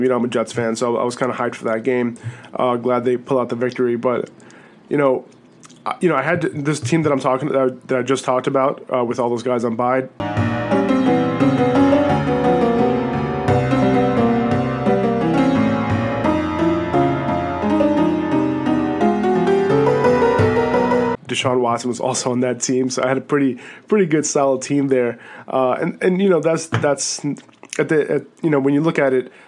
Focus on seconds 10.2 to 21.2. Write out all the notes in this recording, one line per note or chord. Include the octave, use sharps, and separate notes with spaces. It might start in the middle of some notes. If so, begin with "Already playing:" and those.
Already playing: G#2 E3 D4 D#4
A#1
G3 C#4
C4
E3 B3
C#3 C4
B3
F#2 C#4
D4
D2 C#4
B3
F3 B3
A#3
C3 B3
D2
C2 B3
C4
G3
B3
A#2 A#3
C2
G3 B3
A#3
E3
C#4
C4
A2
A#1
F2 D#4
F3 E4
C#3 F4
F2
G#3
D#4
D4
F3 D#4
C3 D#4
E2 D#4
G#3 F4
F#4
F3
G4
C#3 A4
B4
E2 B4
A#4
B1 A4
A#4
F#3 B4
B4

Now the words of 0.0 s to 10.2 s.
You know I'm a Jets fan, so I was kind of hyped for that game. Uh, glad they pull out the victory, but you know you know, I had this team that I'm talking that I, that I just talked about uh, with all those guys on bye.